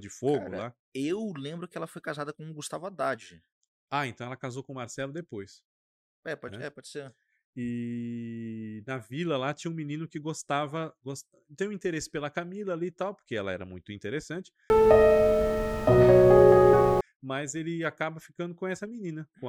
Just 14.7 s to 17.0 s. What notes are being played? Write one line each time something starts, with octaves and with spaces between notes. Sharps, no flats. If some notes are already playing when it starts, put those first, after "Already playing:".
Already playing: A3 A4
D#5
B2 F#3 B3 D#5
C#5
G#4
G#4
F#4